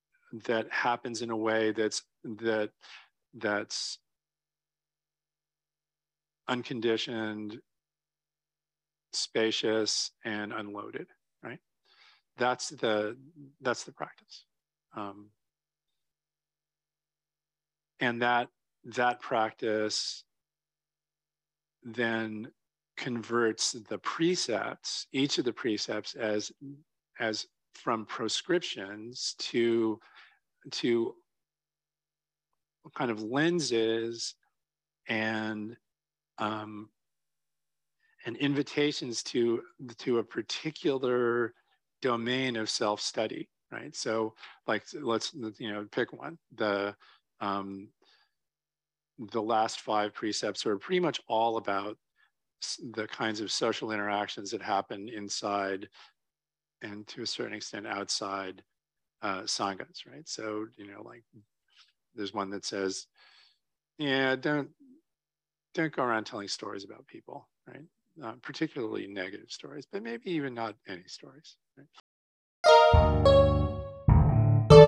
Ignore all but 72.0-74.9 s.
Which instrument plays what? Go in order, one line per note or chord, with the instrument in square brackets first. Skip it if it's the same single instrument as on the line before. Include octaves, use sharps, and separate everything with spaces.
[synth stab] A#4 D#5 F5
[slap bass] D2 G2
[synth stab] C#5
[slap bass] D#1 D2 G2
A2 D3
[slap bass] D#3 F#3 C4 [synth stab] A4 D5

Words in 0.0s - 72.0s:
that happens in a way that's that that's unconditioned, spacious, and unloaded, right? That's the that's the practice. Um, and that that practice then converts the precepts, each of the precepts as as from proscriptions to to kind of lenses and um, and invitations to to a particular domain of self-study right so like let's you know pick one the um, the last five precepts are pretty much all about the kinds of social interactions that happen inside and to a certain extent outside uh, sanghas right so you know like there's one that says yeah don't don't go around telling stories about people, right? Uh, particularly negative stories, but maybe even not any stories.